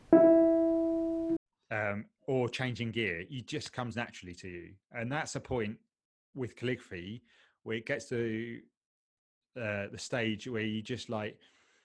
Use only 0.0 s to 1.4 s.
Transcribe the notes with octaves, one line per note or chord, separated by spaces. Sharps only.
E4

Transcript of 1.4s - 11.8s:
yeah, yeah, um, or changing gear. It just comes naturally to you, and that's a point with calligraphy where it gets to uh, the stage where you just like